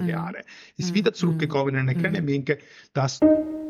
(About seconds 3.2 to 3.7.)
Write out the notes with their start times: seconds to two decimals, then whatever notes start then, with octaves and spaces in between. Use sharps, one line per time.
3.22 D#4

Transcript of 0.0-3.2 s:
mhm. Jahre. Ist mhm. wieder zurückgekommen in eine kleine Menge, das